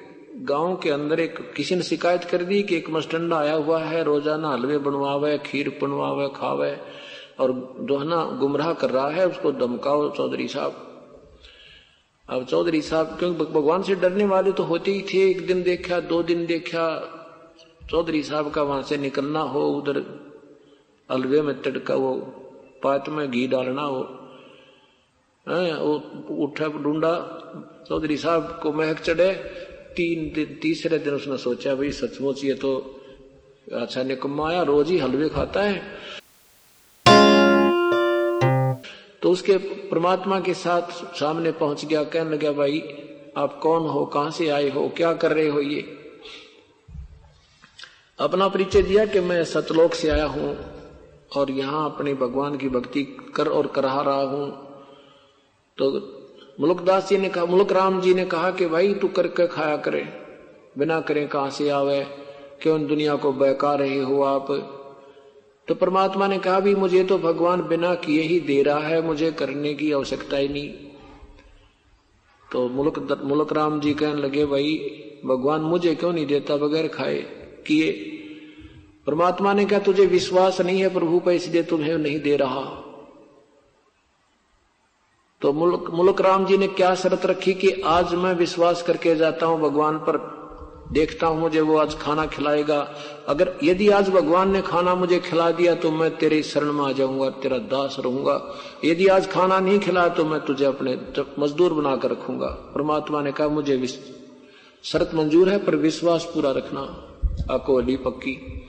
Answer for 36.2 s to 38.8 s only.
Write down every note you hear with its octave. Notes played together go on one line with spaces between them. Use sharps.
F#2 G#3 C#4 F4
D5
C3